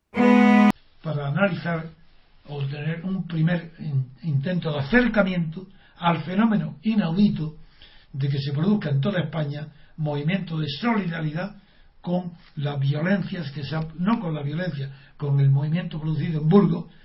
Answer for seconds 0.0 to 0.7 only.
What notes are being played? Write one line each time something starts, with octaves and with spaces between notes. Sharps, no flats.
G#3 B3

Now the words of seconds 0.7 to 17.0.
para analizar o tener un primer intento de acercamiento al fenómeno inaudito de que se produzca en toda España movimiento de solidaridad con las violencias que se no con la violencia, con el movimiento producido en Burgos,